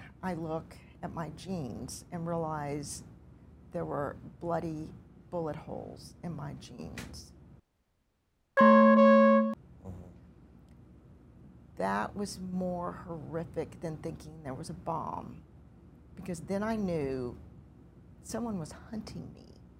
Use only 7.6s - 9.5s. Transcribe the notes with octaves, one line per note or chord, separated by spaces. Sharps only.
A3 C#5 C6 G#6
C#5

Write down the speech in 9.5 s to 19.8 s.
Mm-hmm. That was more horrific than thinking there was a bomb because then I knew someone was hunting me.